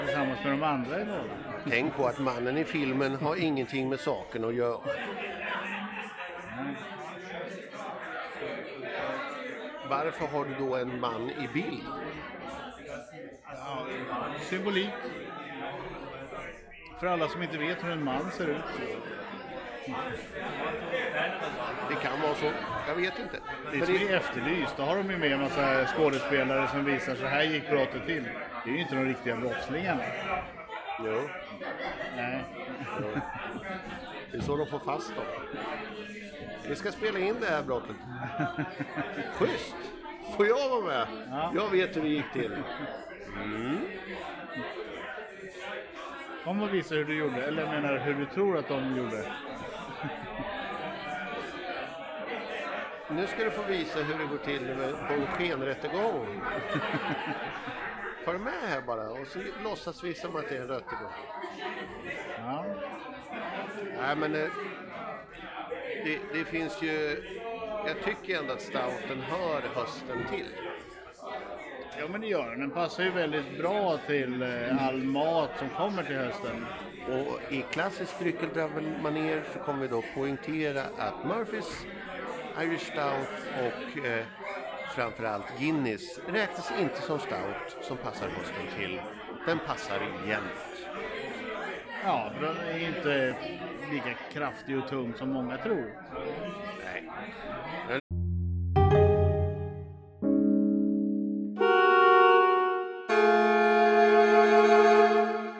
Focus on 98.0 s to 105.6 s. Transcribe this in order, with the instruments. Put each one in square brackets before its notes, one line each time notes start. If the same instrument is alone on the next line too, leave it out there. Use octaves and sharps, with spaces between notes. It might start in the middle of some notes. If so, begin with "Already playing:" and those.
[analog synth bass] F2
[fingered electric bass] F#2 D3 [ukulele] G4
[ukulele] G#4 D#5
[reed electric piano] G#3 C#4 D#4
[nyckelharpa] F#4 [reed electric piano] G4 [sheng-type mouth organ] A#4
[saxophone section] A3 F4 G#4